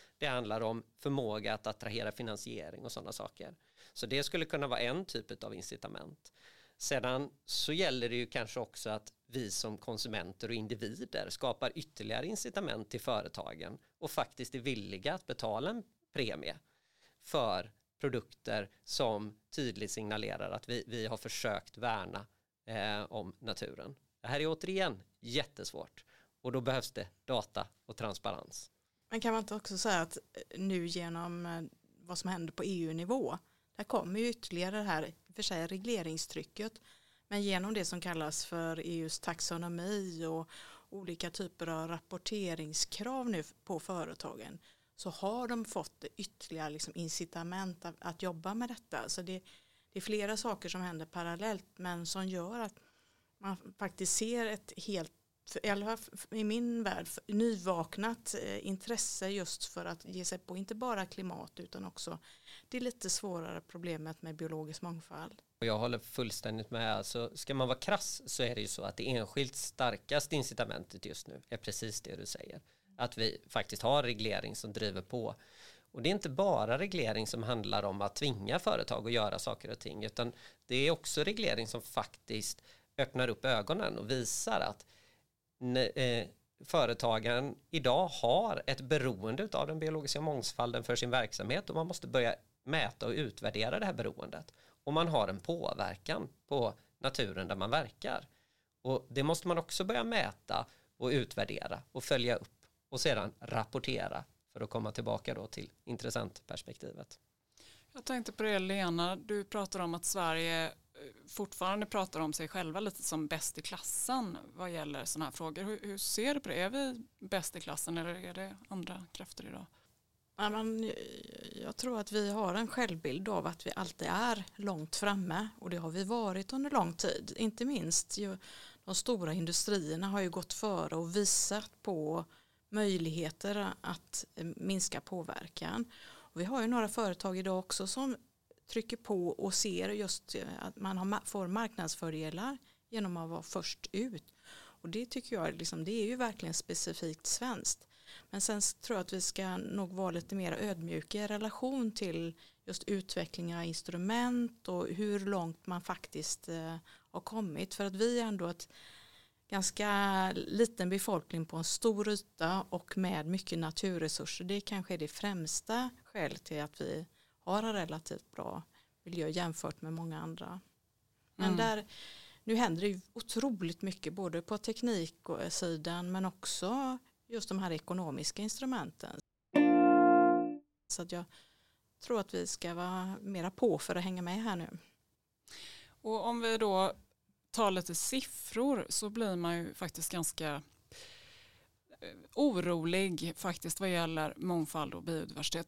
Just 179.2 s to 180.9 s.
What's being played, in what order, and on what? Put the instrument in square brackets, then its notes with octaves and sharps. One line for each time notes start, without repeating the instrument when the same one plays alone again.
[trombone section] F3 A#3 F4 [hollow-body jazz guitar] D4